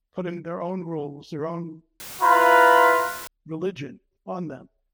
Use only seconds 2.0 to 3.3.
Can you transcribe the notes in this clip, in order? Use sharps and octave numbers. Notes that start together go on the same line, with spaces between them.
E4 F4 B4 A#5 B5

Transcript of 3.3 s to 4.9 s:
religion on them,